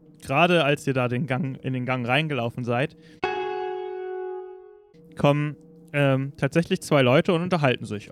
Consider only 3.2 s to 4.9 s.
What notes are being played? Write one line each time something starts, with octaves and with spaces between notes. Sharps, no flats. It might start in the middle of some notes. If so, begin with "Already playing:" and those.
F#4 G#4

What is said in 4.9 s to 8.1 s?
kommen ähm, tatsächlich zwei Leute und unterhalten sich.